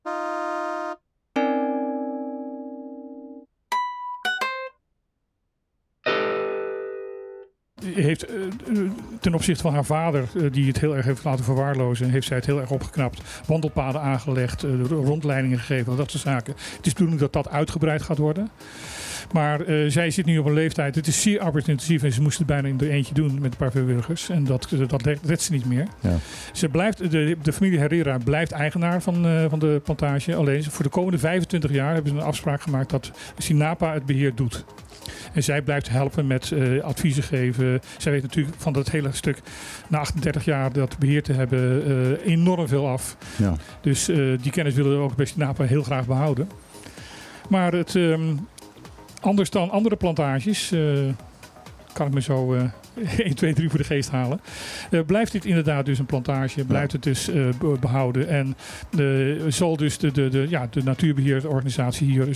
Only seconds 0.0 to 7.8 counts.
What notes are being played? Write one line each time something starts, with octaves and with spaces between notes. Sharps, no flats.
D#4 F4
C4 C#4 D#4 A#4 D5 G#5
B5
F#5
C5
G4 A4 B4 D#5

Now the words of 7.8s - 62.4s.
heeft ten opzichte van haar vader, die het heel erg heeft laten verwaarlozen, heeft zij het heel erg opgeknapt. Wandelpaden aangelegd, rondleidingen gegeven, dat soort zaken. Het is de bedoeling dat dat uitgebreid gaat worden. Maar zij zit nu op een leeftijd, het is zeer arbeidsintensief en ze moesten het bijna in er eentje doen met een paar vrijwilligers. En dat, dat redt ze niet meer. Ja. Ze blijft, de, de familie Herrera blijft eigenaar van, uh, van de plantage. Alleen voor de komende 25 jaar hebben ze een afspraak gemaakt dat Sinapa het beheer doet. En zij blijft helpen met uh, adviezen geven. Zij weet natuurlijk van dat hele stuk na 38 jaar dat beheer te hebben uh, enorm veel af. Ja. Dus die kennis willen we ook bij Sinapa heel graag behouden. Maar het, um, anders dan andere plantages kan ik me zo uh, 1, 2, 3 voor de geest halen. Uh, blijft dit inderdaad dus een plantage, blijft het dus uh, behouden. En uh, zal dus de, de, de, ja, de natuurbeheerorganisatie hier